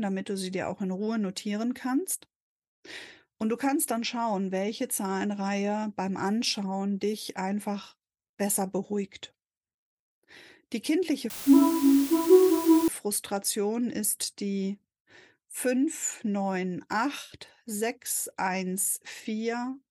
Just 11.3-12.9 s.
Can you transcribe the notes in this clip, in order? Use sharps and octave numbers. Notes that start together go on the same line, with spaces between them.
C#4
E4
C#4
E4
F#4
E4
E4